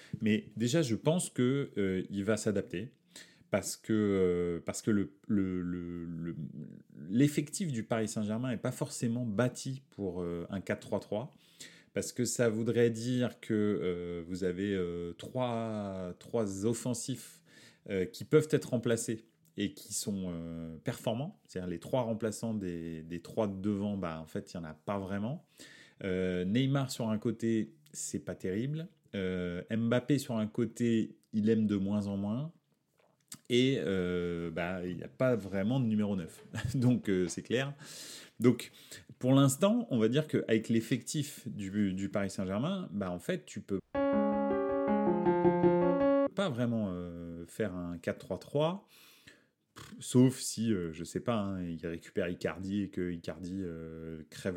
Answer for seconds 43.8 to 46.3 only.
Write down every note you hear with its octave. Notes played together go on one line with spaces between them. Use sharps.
C#4
G#3
C#4
G4
C#4
G#3
F3
F3
F3
F3
C#4
C#4